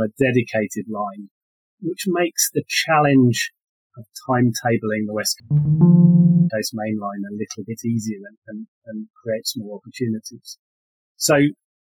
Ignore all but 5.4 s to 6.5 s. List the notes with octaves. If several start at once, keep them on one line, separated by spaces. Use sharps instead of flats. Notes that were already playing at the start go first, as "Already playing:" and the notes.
D3
D#3
F3